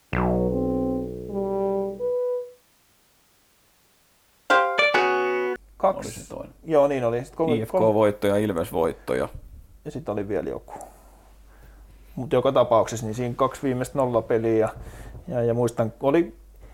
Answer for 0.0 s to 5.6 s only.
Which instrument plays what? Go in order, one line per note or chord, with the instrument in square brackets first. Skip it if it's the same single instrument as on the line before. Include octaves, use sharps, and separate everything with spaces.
[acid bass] B1 [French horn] F#3
[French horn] C4
G3
B4
[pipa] G4 C5 F5
[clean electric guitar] D5
[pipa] C#3 G#4 [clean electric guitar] B3 F#4